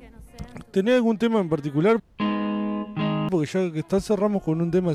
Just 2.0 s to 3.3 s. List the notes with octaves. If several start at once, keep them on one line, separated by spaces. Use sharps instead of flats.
G#3 B3 D#4
D#3 G#3 D#4